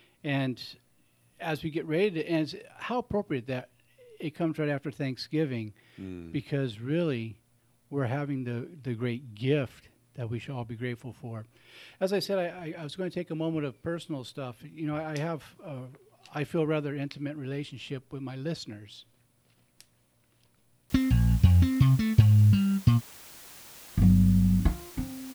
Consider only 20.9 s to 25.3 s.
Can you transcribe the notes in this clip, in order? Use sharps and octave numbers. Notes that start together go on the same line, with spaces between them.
C4
A#1
F2
C4
C3
A3
G#2
G3
A#2
G1 F#3
F4
C4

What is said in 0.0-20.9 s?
And as we get ready to, and it's how appropriate that it comes right after Thanksgiving, Mm. because really we're having the the great gift that we should all be grateful for. As I said, I, I, was going to take a moment of personal stuff. You know, I have a, I feel rather intimate relationship with my listeners.